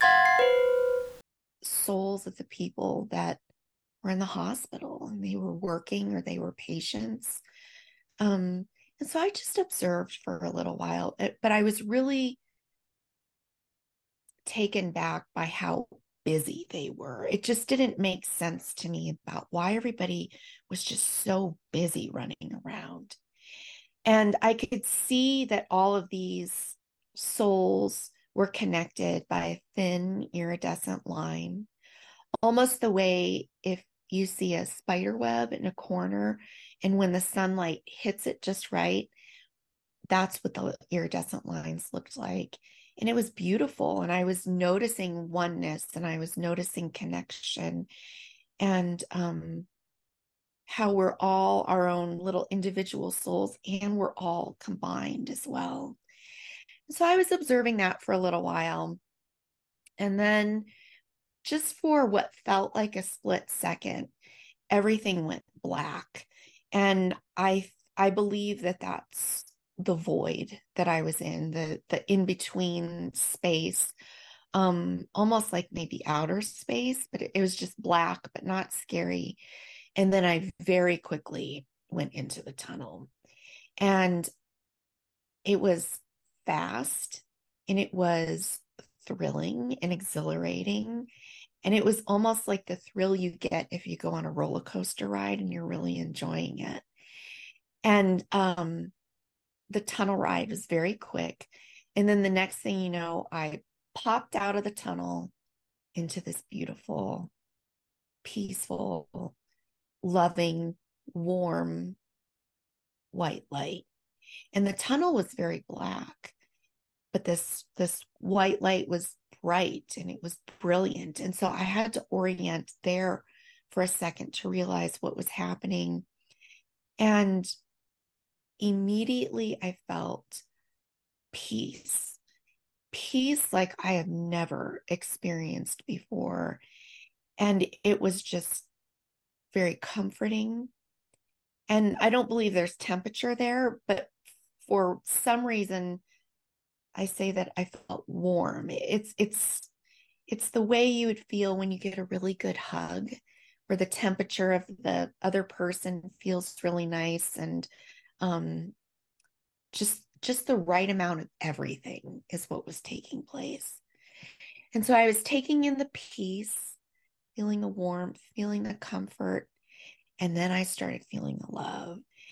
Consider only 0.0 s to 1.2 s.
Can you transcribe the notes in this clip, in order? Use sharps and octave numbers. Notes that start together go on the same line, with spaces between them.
F5 F#5 C6 G#6 A6
C7
B4 C5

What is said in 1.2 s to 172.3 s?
souls of the people that were in the hospital and they were working or they were patients. Um, and so I just observed for a little while, eh, but I was really taken back by how busy they were. It just didn't make sense to me about why everybody was just so busy running around. And I could see that all of these souls were connected by a thin iridescent line, almost the way if you see a spider web in a corner, and when the sunlight hits it just right, that's what the iridescent lines looked like. And it was beautiful and i was noticing oneness and i was noticing connection and um how we're all our own little individual souls and we're all combined as well. So i was observing that for a little while and then just for what felt like a split second everything went black and i i believe that that's the void that I was in, the the in between space, um, almost like maybe outer space, but it, it was just black, but not scary. And then I very quickly went into the tunnel, and it was fast, and it was thrilling and exhilarating. And it was almost like the thrill you get if you go on a roller coaster ride and you're really enjoying it. And um, the tunnel ride was very quick. And then the next thing you know, I popped out of the tunnel into this beautiful, peaceful, loving, warm white light. And the tunnel was very black, but this this white light was bright and it was brilliant. And so I had to orient there for a second to realize what was happening. And immediately I felt peace, peace like I have never experienced before. And it was just very comforting. And I don't believe there's temperature there, but for some reason, I say that I felt warm. It's, it's, it's the way you would feel when you get a really good hug where the temperature of the other person feels really nice and um, just just the right amount of everything is what was taking place. And so I was taking in the peace, feeling the warmth, feeling the comfort, and then I started feeling the love